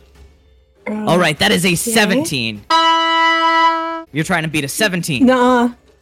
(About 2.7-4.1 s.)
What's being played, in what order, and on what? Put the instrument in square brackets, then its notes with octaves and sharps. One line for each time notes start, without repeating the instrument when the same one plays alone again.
[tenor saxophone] E4 [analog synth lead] B5